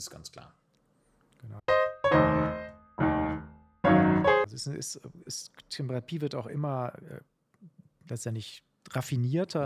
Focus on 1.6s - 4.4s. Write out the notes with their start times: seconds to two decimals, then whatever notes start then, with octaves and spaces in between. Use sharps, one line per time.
1.68 C5 D#5
2.04 C#5
2.11 F1 D#2 D#3 C5 D#5
2.98 F1 D#2 D#3
3.84 G#1 F#2 D#3 F#3 C#5 F5
4.24 C#5
4.27 G#4 C5